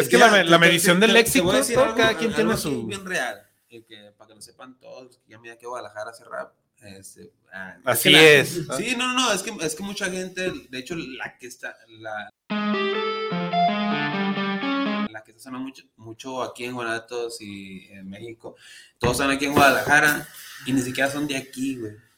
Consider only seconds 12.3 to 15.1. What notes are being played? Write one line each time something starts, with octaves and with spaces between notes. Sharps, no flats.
G#3
G4
A4
F3
F5
G#3
D3
G3
G3
C#4
G#3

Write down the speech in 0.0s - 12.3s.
Es que la, la medición te- del te éxito, algo- cada quien algo tiene su... bien real, y que para que lo sepan todos, que ya me que Guadalajara hace rap. Este, ah, Así que la- es. Sí, no, no, es que, es que mucha gente, de hecho, la que está, la,